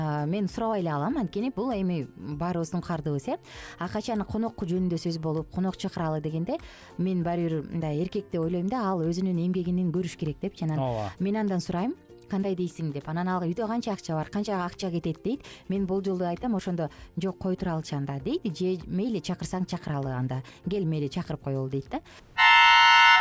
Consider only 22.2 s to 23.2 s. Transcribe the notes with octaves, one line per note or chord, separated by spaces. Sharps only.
F#5 A5 A#5 C6 E6 F#6